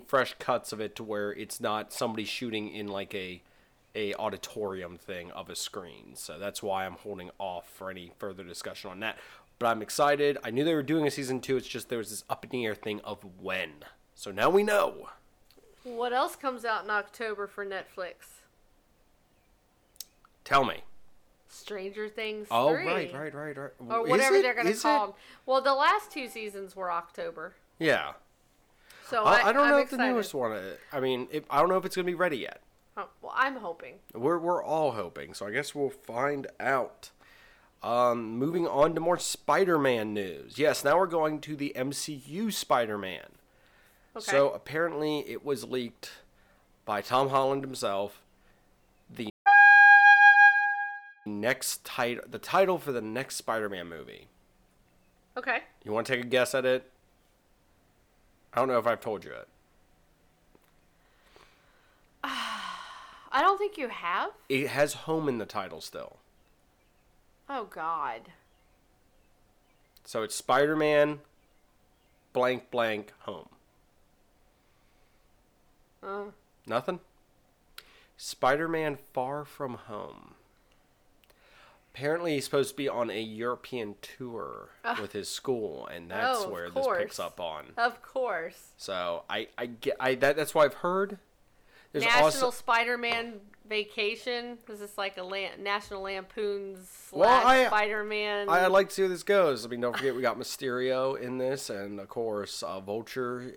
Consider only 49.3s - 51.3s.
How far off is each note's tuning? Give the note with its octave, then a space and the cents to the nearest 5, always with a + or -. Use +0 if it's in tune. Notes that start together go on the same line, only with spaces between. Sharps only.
G#5 -35